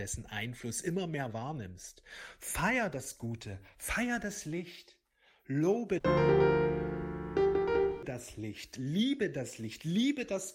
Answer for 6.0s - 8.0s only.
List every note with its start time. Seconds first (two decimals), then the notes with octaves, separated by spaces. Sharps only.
6.04 D2 D3 F3 C5
6.17 A#4
6.29 G4
6.40 A#4
7.37 G4
7.55 G4
7.67 A#4
7.75 G4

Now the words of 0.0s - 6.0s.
dessen Einfluss immer mehr wahrnimmst. Feier das Gute, feier das Licht, lobe